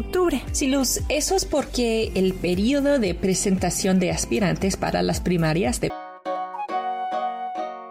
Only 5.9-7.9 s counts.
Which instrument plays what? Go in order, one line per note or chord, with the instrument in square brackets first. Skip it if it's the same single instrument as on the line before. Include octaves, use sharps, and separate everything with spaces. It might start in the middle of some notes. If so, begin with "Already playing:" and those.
Already playing: [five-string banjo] F#3 D#4 F#4
[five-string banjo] F#3 D#4 F#4 [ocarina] C#5
[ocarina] F#5
A#5
G#5
[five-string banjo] F#3 A#3 F#4 D#5 [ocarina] F#5
[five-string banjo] F#3 A#3 F#4 D#5
F#3 A#3 F#4 D#5